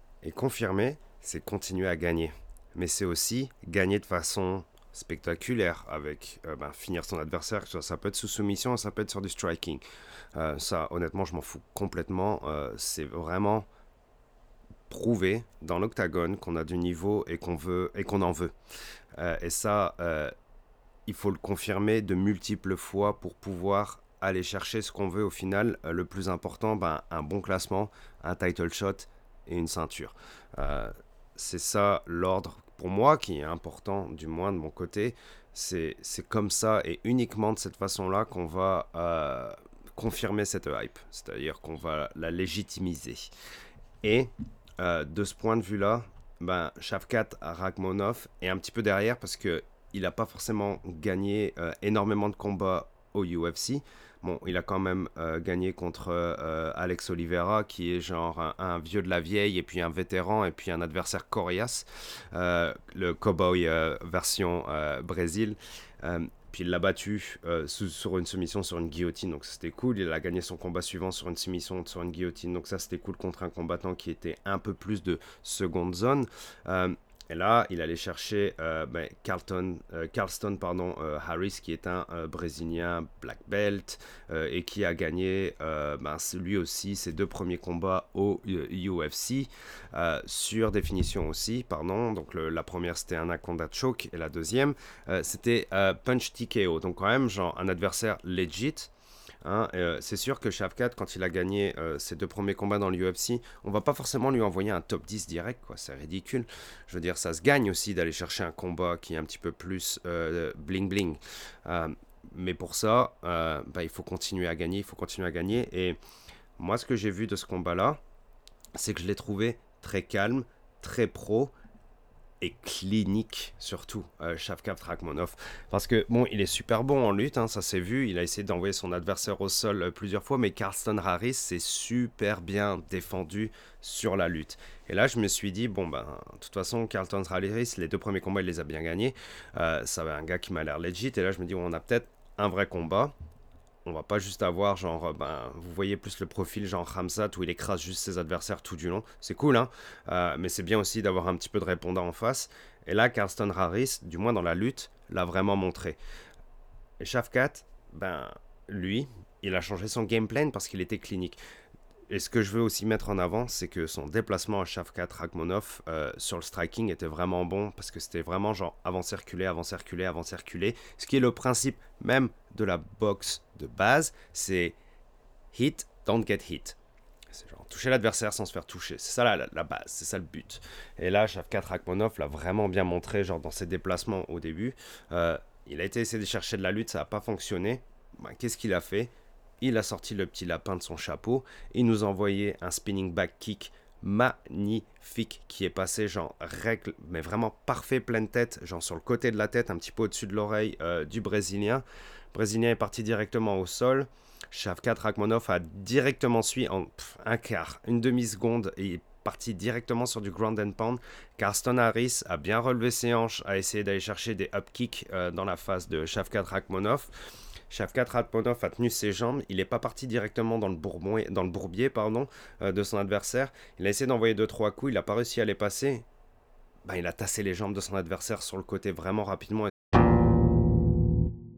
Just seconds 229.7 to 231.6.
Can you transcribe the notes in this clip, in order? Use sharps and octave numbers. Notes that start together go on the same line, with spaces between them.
D#1 A1 A#2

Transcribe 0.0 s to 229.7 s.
Et confirmer, c'est continuer à gagner. Mais c'est aussi gagner de façon spectaculaire avec euh, ben, finir son adversaire. Ça, peut être sous soumission, ça peut être sur du striking. Euh, ça, honnêtement, je m'en fous complètement. Euh, c'est vraiment prouver dans l'octagone qu'on a du niveau et qu'on veut et qu'on en veut. et ça, il faut le confirmer de multiples fois pour pouvoir aller chercher ce qu'on veut au final. le plus important, ben, un bon classement, un title shot et une ceinture. c'est ça l'ordre pour moi, qui est important, du moins de mon côté, c'est comme ça et uniquement de cette façon-là qu'on va euh, confirmer cette hype, c'est-à-dire qu'on va la légitimiser. Et euh, de ce point de vue-là, ben, Shavkat Rachmonov est un petit peu derrière parce que il n'a pas forcément gagné euh, énormément de combats au UFC. Bon, il a quand même euh, gagné contre euh, Alex Oliveira, qui est genre un, vieux de la vieille, et puis un vétéran, et puis un adversaire coriace, euh, le cowboy version Brésil. puis il l'a battu sur une soumission sur une guillotine, donc c'était cool. Il a gagné son combat suivant sur une soumission sur une guillotine, donc ça c'était cool contre un combattant qui était un peu plus de seconde zone. Et là, il allait chercher euh, ben, Carlton, euh, Carlston pardon, euh, Harris, qui est un Brésilien black belt et qui a gagné ben, lui aussi ses deux premiers combats au UFC sur définition aussi. Pardon. Donc la première c'était un Anaconda Choke et la deuxième c'était Punch TKO. Donc quand même genre un adversaire legit. Hein, euh, c'est sûr que Shavkat, quand il a gagné euh, ses deux premiers combats dans l'UFC, on va pas forcément lui envoyer un top 10 direct, quoi. C'est ridicule. Je veux dire, ça se gagne aussi d'aller chercher un combat qui est un petit peu plus euh, bling bling. mais pour ça, bah, il faut continuer à gagner, il faut continuer à gagner. Et moi, ce que j'ai vu de ce combat-là, c'est que je l'ai trouvé très calme, très pro et clinique surtout, euh, Shavkat. Parce que, bon, il est super bon en lutte, hein, ça s'est vu, il a essayé d'envoyer son adversaire au sol euh, plusieurs fois, mais Carlston Harris s'est super bien défendu sur la lutte. Et là, je me suis dit, bon, ben, de toute façon, Carlton Harris, les deux premiers combats, il les a bien gagnés. Euh, ça va un gars qui m'a l'air legit, et là, je me dis, on a peut-être un vrai combat on va pas juste avoir genre euh, ben vous voyez plus le profil genre Ramsat où il écrase juste ses adversaires tout du long. C'est cool hein. Euh, mais c'est bien aussi d'avoir un petit peu de répondant en face. Et là Carlston Harris du moins dans la lutte l'a vraiment montré. Et Shafkat ben lui il a changé son game plan parce qu'il était clinique et ce que je veux aussi mettre en avant, c'est que son déplacement à Shavkat Rakhmonov euh, sur le striking était vraiment bon parce que c'était vraiment genre avant-circuler, avant-circuler, avant-circuler. Ce qui est le principe même de la boxe de base, c'est hit, don't get hit. C'est genre toucher l'adversaire sans se faire toucher. C'est ça la, la, base, c'est ça le but. Et là, Shavkat Rakhmonov l'a vraiment bien montré genre dans ses déplacements au début. Euh, il a été essayé de chercher de la lutte, ça n'a pas fonctionné. Ben, qu'est-ce qu'il a fait? Il a sorti le petit lapin de son chapeau et nous a envoyé un spinning back kick magnifique qui est passé genre règle mais vraiment parfait pleine tête genre sur le côté de la tête un petit peu au-dessus de l'oreille euh, du brésilien brésilien est parti directement au sol Shavkat Rakhmonov a directement suivi en un quart une demi seconde et est parti directement sur du ground and pound. Carston Harris a bien relevé ses hanches, a essayé d'aller chercher des up kicks euh, dans la face de Shavkat Rakhmonov. Shavkat Ratmonov a tenu ses jambes, il n'est pas parti directement dans le, dans le bourbier pardon, euh, de son adversaire. Il a essayé d'envoyer 2-3 coups, il n'a pas réussi à les passer. Ben, il a tassé les jambes de son adversaire sur le côté vraiment rapidement et